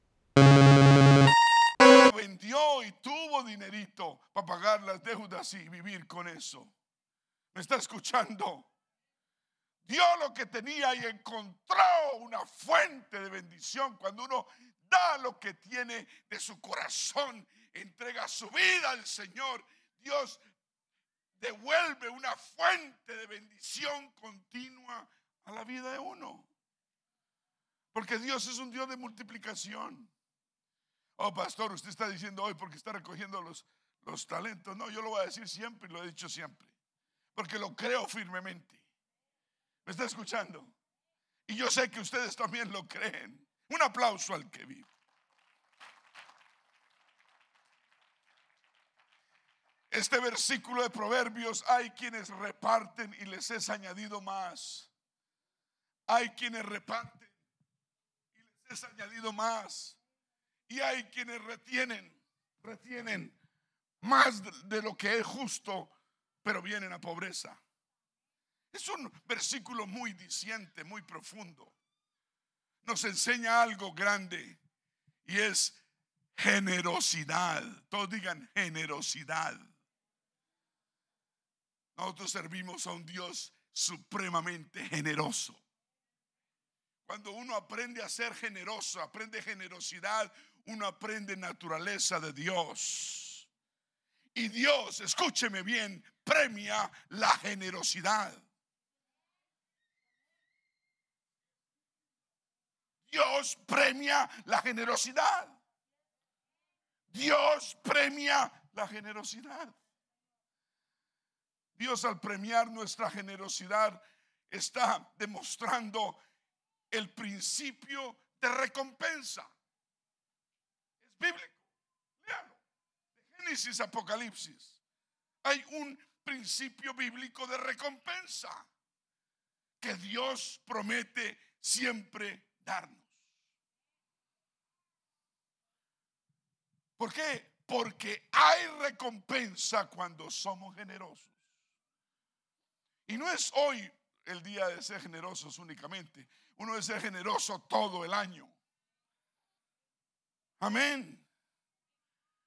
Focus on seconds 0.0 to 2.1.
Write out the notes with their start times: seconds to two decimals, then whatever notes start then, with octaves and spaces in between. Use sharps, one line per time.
0.36 C#3
1.27 A#5
1.80 C4 B4 C#5